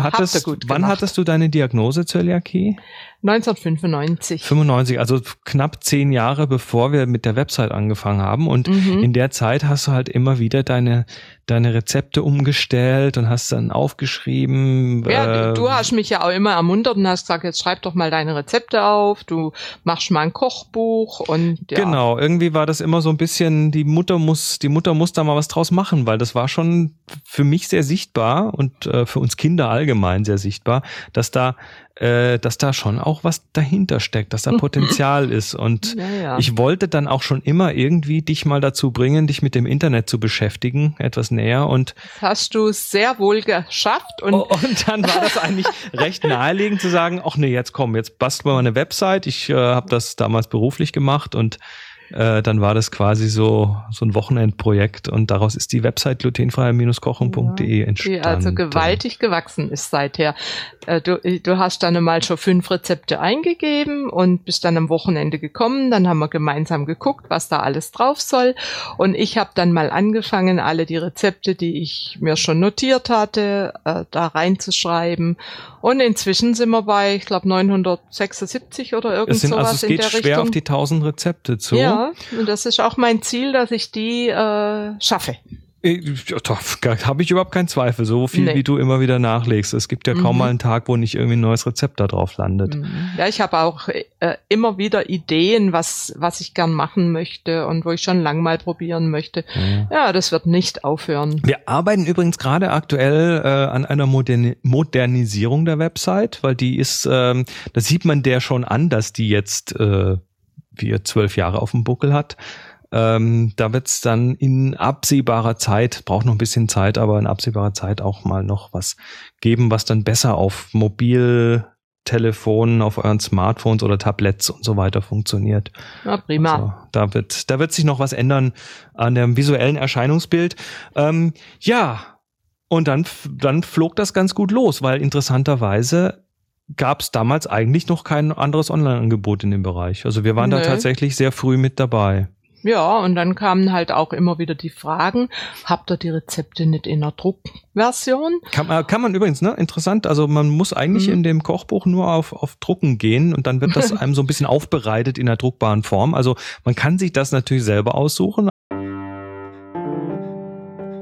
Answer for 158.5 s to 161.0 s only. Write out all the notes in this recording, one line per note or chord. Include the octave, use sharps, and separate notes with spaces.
G2
F3
D3
E3
G3
G3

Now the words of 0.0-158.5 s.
hattest, wann hattest du deine Diagnose Zöliakie? 1995. 95, also knapp zehn Jahre bevor wir mit der Website angefangen haben. Und mhm. in der Zeit hast du halt immer wieder deine, deine Rezepte umgestellt und hast dann aufgeschrieben. Ja, äh, du hast mich ja auch immer ermuntert und hast gesagt, jetzt schreib doch mal deine Rezepte auf, du machst mal ein Kochbuch und ja. Genau, irgendwie war das immer so ein bisschen, die Mutter muss, die Mutter muss da mal was draus machen, weil das war schon für mich sehr sichtbar und äh, für uns Kinder allgemein sehr sichtbar, dass da äh, dass da schon auch was dahinter steckt, dass da Potenzial ist. Und ja, ja. ich wollte dann auch schon immer irgendwie dich mal dazu bringen, dich mit dem Internet zu beschäftigen, etwas näher. Und das hast du sehr wohl geschafft. Und, oh, und dann war das eigentlich recht naheliegend zu sagen, ach nee, jetzt komm, jetzt basteln wir mal eine Website. Ich äh, habe das damals beruflich gemacht und äh, dann war das quasi so, so ein Wochenendprojekt und daraus ist die Website glutenfreie-kochen.de ja, entstanden. Die also gewaltig gewachsen ist seither. Äh, du, du hast dann einmal schon fünf Rezepte eingegeben und bist dann am Wochenende gekommen. Dann haben wir gemeinsam geguckt, was da alles drauf soll. Und ich habe dann mal angefangen, alle die Rezepte, die ich mir schon notiert hatte, äh, da reinzuschreiben. Und inzwischen sind wir bei, ich glaube, 976 oder irgend es sind, sowas also es geht schwer Richtung. auf die 1000 Rezepte zu. Ja, und das ist auch mein Ziel, dass ich die äh, schaffe. Habe ich überhaupt keinen Zweifel, so viel nee. wie du immer wieder nachlegst. Es gibt ja kaum mhm. mal einen Tag, wo nicht irgendwie ein neues Rezept da drauf landet. Mhm. Ja, ich habe auch äh, immer wieder Ideen, was, was ich gern machen möchte und wo ich schon lang mal probieren möchte. Ja, ja das wird nicht aufhören. Wir arbeiten übrigens gerade aktuell äh, an einer Modern Modernisierung der Website, weil die ist, ähm, da sieht man der schon an, dass die jetzt äh, wir zwölf Jahre auf dem Buckel hat. Ähm, da wird es dann in absehbarer Zeit, braucht noch ein bisschen Zeit, aber in absehbarer Zeit auch mal noch was geben, was dann besser auf Mobiltelefonen, auf euren Smartphones oder Tablets und so weiter funktioniert. Ja, prima. Also, da wird, da wird sich noch was ändern an dem visuellen Erscheinungsbild. Ähm, ja, und dann, dann flog das ganz gut los, weil interessanterweise gab es damals eigentlich noch kein anderes Online-Angebot in dem Bereich. Also wir waren nee. da tatsächlich sehr früh mit dabei. Ja, und dann kamen halt auch immer wieder die Fragen, habt ihr die Rezepte nicht in der Druckversion? Kann, kann man übrigens, ne? Interessant. Also man muss eigentlich mhm. in dem Kochbuch nur auf, auf Drucken gehen und dann wird das einem so ein bisschen aufbereitet in der druckbaren Form. Also man kann sich das natürlich selber aussuchen,